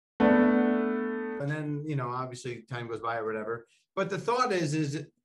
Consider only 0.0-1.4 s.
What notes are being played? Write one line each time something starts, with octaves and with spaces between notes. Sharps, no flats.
A3 B3 D4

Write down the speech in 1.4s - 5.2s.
And then, you know, obviously time goes by or whatever. But the thought is, is,